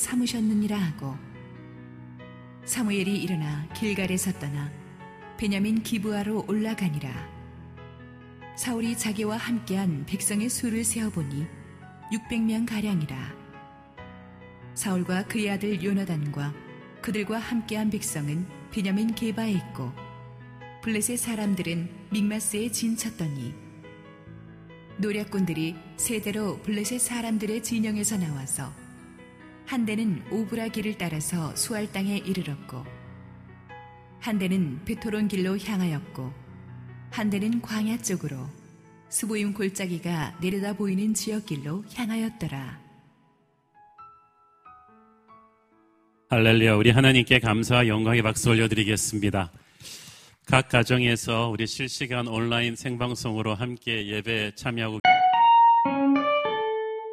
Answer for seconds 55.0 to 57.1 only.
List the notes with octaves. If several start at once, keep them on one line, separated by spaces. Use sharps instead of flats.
F#5
A#5
C#4
D5
A4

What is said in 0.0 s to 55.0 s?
삼으셨느니라 하고 사무엘이 일어나 길갈에서 떠나 베냐민 기브아로 올라가니라. 사울이 자기와 함께한 백성의 수를 세어보니 600명 가량이라 사울과 그의 아들 요나단과 그들과 함께한 백성은 베냐민 게바에 있고 블레셋 사람들은 믹마스에 진쳤더니 노략꾼들이 세 대로 블레셋 사람들의 진영에서 나와서 한 대는 오브라 길을 따라서 수알 땅에 이르렀고 한 대는 벧호론 길로 향하였고 한 대는 광야 쪽으로 스보임 골짜기가 내려다 보이는 지경 길로 향하였더라. 할렐루야. 우리 하나님께 감사와 영광의 박수 올려드리겠습니다. 각 가정에서 우리 실시간 온라인 생방송으로 함께 예배에 참여하고